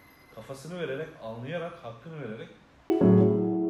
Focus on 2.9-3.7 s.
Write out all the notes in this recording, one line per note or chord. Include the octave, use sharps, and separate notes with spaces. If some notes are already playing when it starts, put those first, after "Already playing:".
Already playing: E4 F#4 G#4
A2 F#3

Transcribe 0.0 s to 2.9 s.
kafasını vererek, anlayarak, hakkını vererek